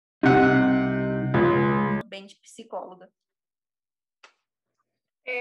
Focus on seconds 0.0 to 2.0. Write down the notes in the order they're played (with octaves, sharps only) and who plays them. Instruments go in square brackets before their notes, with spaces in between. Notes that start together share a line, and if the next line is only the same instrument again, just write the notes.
[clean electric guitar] C2 D#4 [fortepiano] C3 F#5
[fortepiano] C#2 [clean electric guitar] G#3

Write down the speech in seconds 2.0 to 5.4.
bem de psicóloga. É,